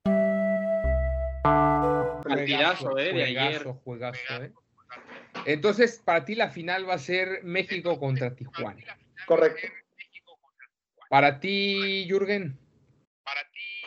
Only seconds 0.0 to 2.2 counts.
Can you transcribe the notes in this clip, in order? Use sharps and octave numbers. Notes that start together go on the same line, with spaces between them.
G3 E5
C2
D3 E5
B4